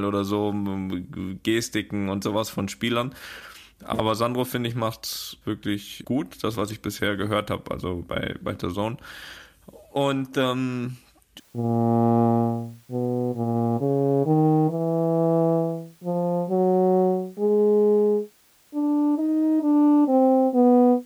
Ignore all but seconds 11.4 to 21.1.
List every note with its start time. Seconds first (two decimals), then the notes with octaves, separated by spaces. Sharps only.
11.56 A#2
12.91 B2
13.35 A#2
13.80 C#3
14.26 D#3
14.70 E3
16.04 F3
16.50 F#3
17.39 G#3
18.74 D4
19.18 D#4
19.63 D4
20.08 C4
20.54 B3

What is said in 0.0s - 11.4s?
oder so, Gestiken und sowas von Spielern. Aber Sandro, finde ich, macht wirklich gut, das, was ich bisher gehört habe, also bei, bei der Zone. Und ähm,